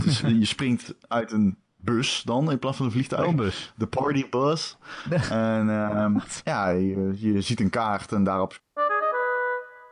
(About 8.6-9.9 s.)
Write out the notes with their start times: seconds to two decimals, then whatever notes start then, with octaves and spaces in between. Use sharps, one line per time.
8.78 D5
8.90 G#4
9.01 D#5
9.13 B4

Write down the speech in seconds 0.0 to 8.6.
is, je springt uit een bus dan, in plaats van een vliegtuig. Oombus. De party bus. en ehm, ja, je, je ziet een kaart en daarop